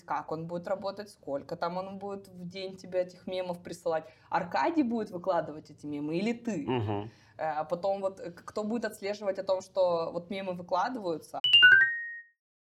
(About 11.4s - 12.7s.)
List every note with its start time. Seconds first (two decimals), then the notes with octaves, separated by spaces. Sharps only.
11.44 F#7
11.53 F7
11.63 F#6
11.72 G6
11.81 A#6